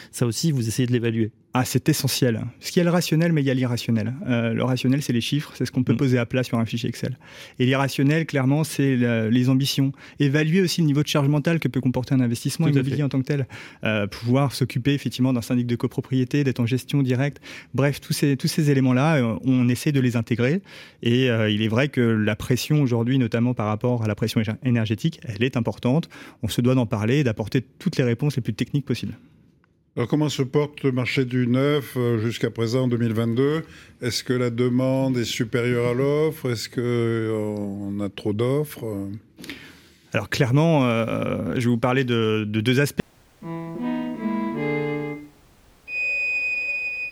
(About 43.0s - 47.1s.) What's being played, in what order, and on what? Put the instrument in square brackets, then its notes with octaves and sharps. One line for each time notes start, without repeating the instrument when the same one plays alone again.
[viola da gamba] E3
B3 D#4
G#3 A#3 E4
D3 G#4
[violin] D#7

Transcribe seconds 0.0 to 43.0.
Ça aussi, vous essayez de l'évaluer. Ah, c'est essentiel. Qu'il y a le rationnel, mais il y a l'irrationnel. Euh, le rationnel, c'est les chiffres, c'est ce qu'on peut Mm. poser à plat sur un fichier Excel. Et l'irrationnel, clairement, c'est les ambitions. Évaluer aussi le niveau de charge mentale que peut comporter un investissement Tout immobilier en tant que tel. Euh, pouvoir s'occuper effectivement d'un syndic de copropriété, d'être en gestion directe. Bref, tous ces, tous ces éléments-là, euh, on essaie de les intégrer. Et euh, il est vrai que la pression aujourd'hui, notamment par rapport à la pression énergétique, elle est importante. On se doit d'en parler et d'apporter toutes les réponses les plus techniques possibles. Alors comment se porte le marché du neuf euh, jusqu'à présent en 2022 Est-ce que la demande est supérieure à l'offre? Est-ce qu'on a trop d'offres? Alors clairement, euh, je vais vous parler de, de deux aspects.